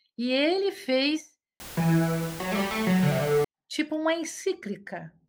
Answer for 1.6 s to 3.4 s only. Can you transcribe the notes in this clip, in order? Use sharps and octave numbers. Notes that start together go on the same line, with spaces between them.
E3
F#3
A3
G3
A3
F#3
D3
C3
D3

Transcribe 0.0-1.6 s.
E ele fez